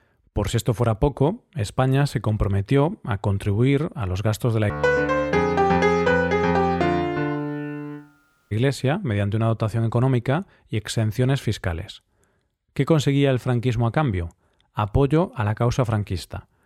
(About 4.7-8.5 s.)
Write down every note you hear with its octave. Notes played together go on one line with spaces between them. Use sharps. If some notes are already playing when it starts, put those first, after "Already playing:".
Already playing: D2
B4
D3
C5
F2 G#4
G4
F2
G#4
F2 B4
G#4
F2
G4
D3 F4
D3